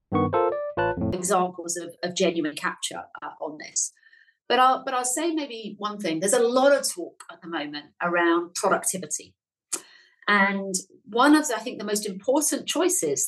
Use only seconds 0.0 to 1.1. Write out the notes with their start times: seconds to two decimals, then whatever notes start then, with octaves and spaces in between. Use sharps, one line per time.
0.12 G2 D#3 B3 C#6
0.33 F4 A4 A#4 C5
0.52 D5
0.77 A1 F4 B4 C#5 A5 F#6
0.97 F2 A2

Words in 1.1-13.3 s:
examples of, of genuine capture uh, on this. But I'll, but I'll say maybe one thing. There's a lot of talk at the moment around productivity. And one of, the, I think, the most important choices